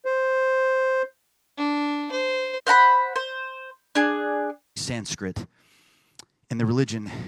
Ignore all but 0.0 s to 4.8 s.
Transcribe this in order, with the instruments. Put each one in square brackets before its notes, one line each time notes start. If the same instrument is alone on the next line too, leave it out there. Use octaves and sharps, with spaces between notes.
[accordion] C5
[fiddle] D4
C5
[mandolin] C5 F#5 A#5 B5
C5
D4 G#4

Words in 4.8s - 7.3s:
Sanskrit, and the religion